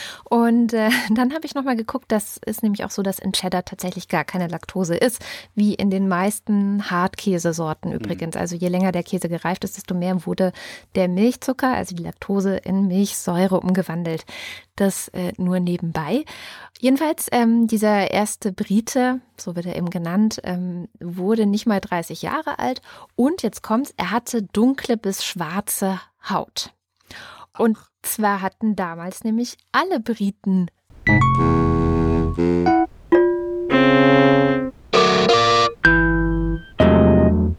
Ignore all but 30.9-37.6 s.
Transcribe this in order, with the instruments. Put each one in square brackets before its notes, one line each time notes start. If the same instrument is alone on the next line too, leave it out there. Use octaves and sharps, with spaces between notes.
[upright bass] F1 F3 [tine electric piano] G#2 B6
[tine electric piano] C#6
[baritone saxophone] E2
F2
[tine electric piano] E4 F#5
[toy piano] F4 D5
[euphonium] C#3 [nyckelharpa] C4
[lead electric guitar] F#3 A3 [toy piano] A4 A#4 D6
[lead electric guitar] F4 D5 [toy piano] A#4
[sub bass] G1 [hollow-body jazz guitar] E3 [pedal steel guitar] G6
[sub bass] E2 [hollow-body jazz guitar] G2 F#3 A3 [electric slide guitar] C3 F3 G#3 [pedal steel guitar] D#5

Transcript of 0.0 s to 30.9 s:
Und äh, dann habe ich nochmal geguckt, das ist nämlich auch so, dass in Cheddar tatsächlich gar keine Laktose ist, wie in den meisten Hartkäsesorten übrigens. Also je länger der Käse gereift ist, desto mehr wurde der Milchzucker, also die Laktose, in Milchsäure umgewandelt. Das äh, nur nebenbei. Jedenfalls, ähm, dieser erste Brite, so wird er eben genannt, ähm, wurde nicht mal 30 Jahre alt und jetzt kommt's, er hatte dunkle bis schwarze Haut. Und zwar hatten damals nämlich alle Briten